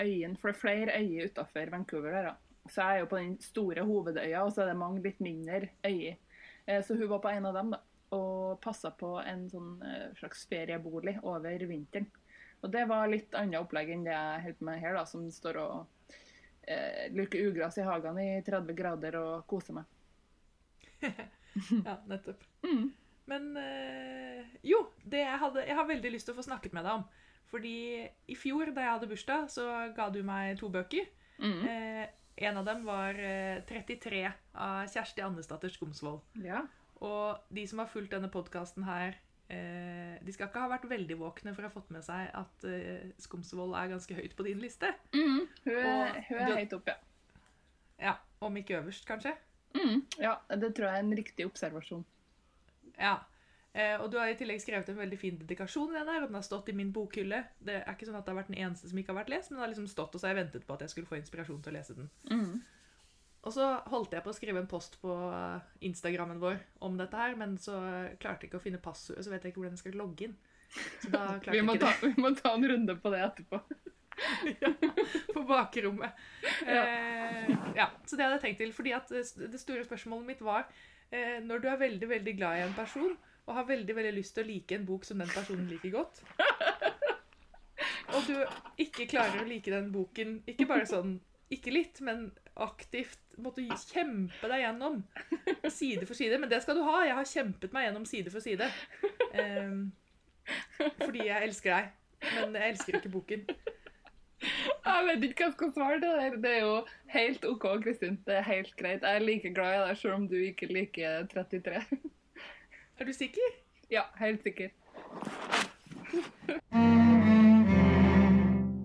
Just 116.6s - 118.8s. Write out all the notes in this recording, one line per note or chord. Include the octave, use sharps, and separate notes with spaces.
G2 E3 A#3
A3
E2 C3 F3 G3